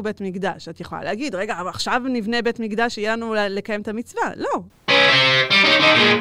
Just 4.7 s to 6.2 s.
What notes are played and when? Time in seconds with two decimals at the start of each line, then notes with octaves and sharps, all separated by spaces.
4.89 C#4 B4
5.09 C5 E5
5.50 G3
5.64 D#4 C#5
5.79 D3 D#4
5.94 A#2 G#3